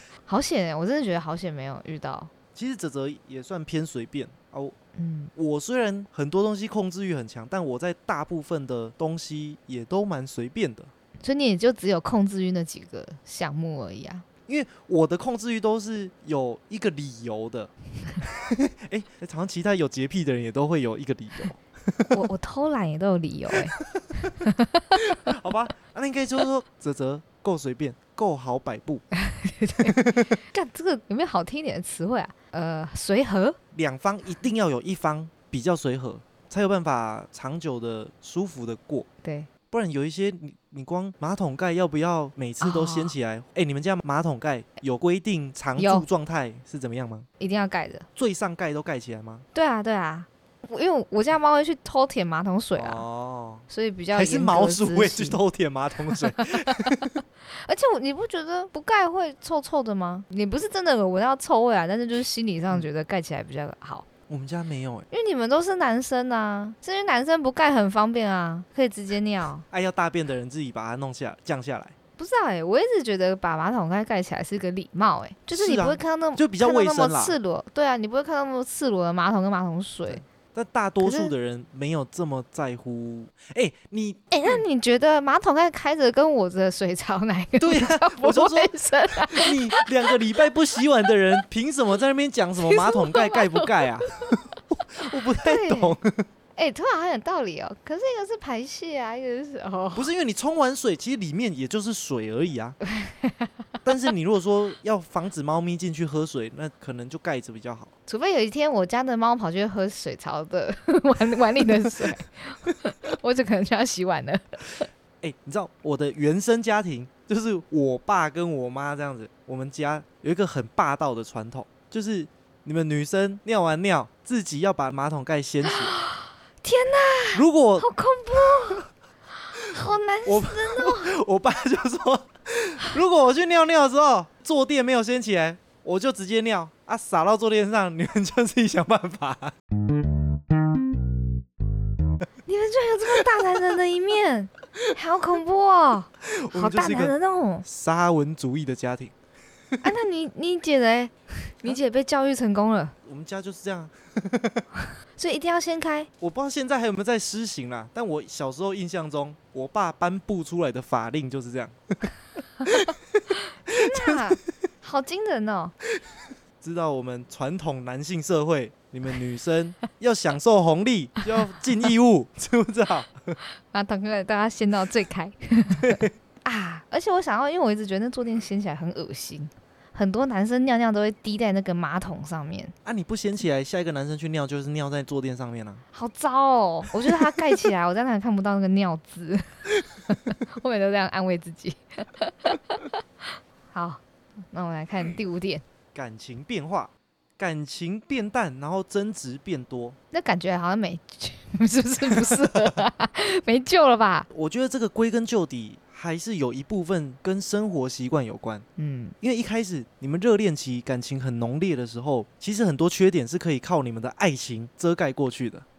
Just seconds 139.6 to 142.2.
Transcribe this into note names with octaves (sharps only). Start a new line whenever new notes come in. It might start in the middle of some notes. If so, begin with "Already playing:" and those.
G#2
D3
D2
D#3
C4
B1
G#1
D#2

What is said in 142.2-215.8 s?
你们居然有这么大男人的一面，好恐怖哦！好大男人哦！沙文主义的家庭，啊，那你你姐嘞？你姐被教育成功了，我们家就是这样。所以一定要先开。我不知道现在还有没有在施行啦，但我小时候印象中，我爸颁布出来的法令就是这样。那好惊人哦！知道我们传统男性社会，你们女生要享受红利，就要尽义务， 知不知道？把桶盖大家掀到最开啊！而且我想要，因为我一直觉得那坐垫掀起来很恶心，很多男生尿尿都会滴在那个马桶上面，啊，你不掀起来，下一个男生去尿就是尿在坐垫上面啊。好糟哦！我觉得它盖起来，我在那里看不到那个尿渍，我每次都这样安慰自己。好，那我们来看第五点，感情变化，感情变淡，然后争执变多。那感觉好像没，是不是不适合、啊？没救了吧？我觉得这个归根究底还是有一部分跟生活习惯有关。嗯，因为一开始你们热恋期感情很浓烈的时候，其实很多缺点是可以靠你们的爱情遮盖过去的。